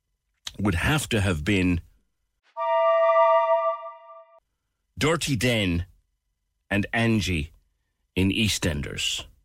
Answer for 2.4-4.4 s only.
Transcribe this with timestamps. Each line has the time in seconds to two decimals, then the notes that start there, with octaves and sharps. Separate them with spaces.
2.57 E5 A#5 D6